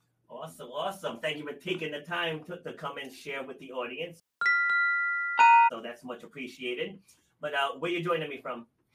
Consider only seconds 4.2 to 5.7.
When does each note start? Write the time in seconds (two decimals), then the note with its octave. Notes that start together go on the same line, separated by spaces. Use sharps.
4.41 F6 B6
4.70 F6
5.39 A#5 F#6 D#7